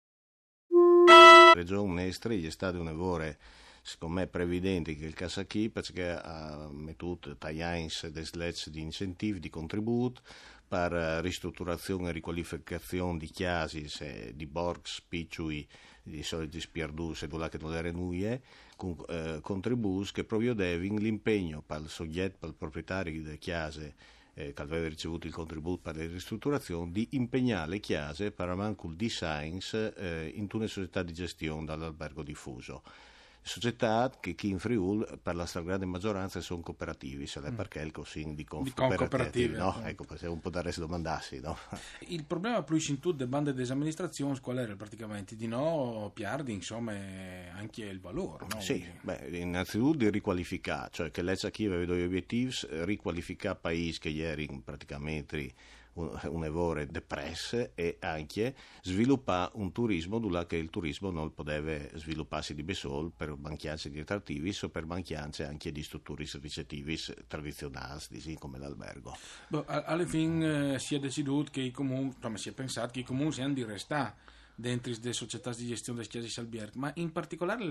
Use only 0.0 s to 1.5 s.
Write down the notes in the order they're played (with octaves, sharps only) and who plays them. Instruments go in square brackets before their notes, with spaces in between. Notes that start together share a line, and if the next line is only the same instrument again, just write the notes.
[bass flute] F4
[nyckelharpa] E5 B5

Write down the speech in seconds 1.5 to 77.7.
regione Mestre gli è stato un lavoro secondo me previdente che il Casacchi perché ha messo tagliains di incentivi, di contributi per ristrutturazione e riqualificazione di chiasi di borgs, picciui, di soliti spiardus e che non nuie, con eh, contributi che provvedevano l'impegno per il soggetto, per il proprietario delle chiese eh, che aveva ricevuto il contributo per le ristrutturazioni, di impegnare le chiese per il design eh, in una società di gestione dall'albergo diffuso società che qui in Friul per la stragrande maggioranza sono cooperativi, se mm. perché il così di, cooperative. No? Ecco, se un po' da resto domandarsi. No? Il problema più in tutte le bande di amministrazioni qual era praticamente? Di no piardi insomma anche il valore. No? Sì, beh, innanzitutto di riqualificare, cioè che l'ECA chi aveva due obiettivi, riqualificare paesi che ieri praticamente un evore depresse e anche sviluppare un turismo dove il turismo non poteva svilupparsi di besol per mancanze di attrattivi o per mancanze anche di strutture ricettivi tradizionali come l'albergo. Boh, alla fine eh, si è deciso che i comuni, insomma si è pensato che i comuni siano di restare dentro le società di gestione delle chiese Salbierg, ma in particolare la